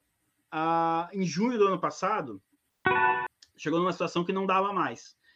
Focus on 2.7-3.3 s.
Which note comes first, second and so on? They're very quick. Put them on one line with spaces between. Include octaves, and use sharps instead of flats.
F#4 B4 A5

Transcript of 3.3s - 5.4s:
chegou numa situação que não dava mais.